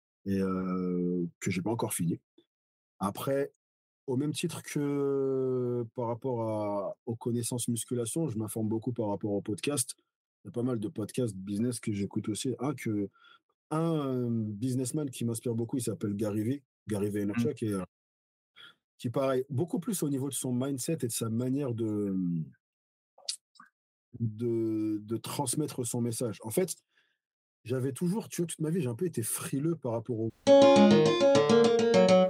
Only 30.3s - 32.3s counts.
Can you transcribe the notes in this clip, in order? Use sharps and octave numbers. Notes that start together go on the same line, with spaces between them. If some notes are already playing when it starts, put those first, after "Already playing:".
C#4
F4
G#3
D#3
F4
C#4
D3
A#3
A#3
A#3
F#3
F#3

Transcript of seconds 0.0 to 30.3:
et euh, que j'ai pas encore fini. Après, au même titre que par rapport à, aux connaissances musculation, je m'informe beaucoup par rapport au podcast. Il y a pas mal de podcasts business que j'écoute aussi. Un, que, un businessman qui m'inspire beaucoup, il s'appelle Gary Vee, Gary Vaynerchuk, mmh. et euh, qui paraît beaucoup plus au niveau de son mindset et de sa manière de, de, transmettre son message. En fait, j'avais toujours, tu vois, toute ma vie, j'ai un peu été frileux par rapport au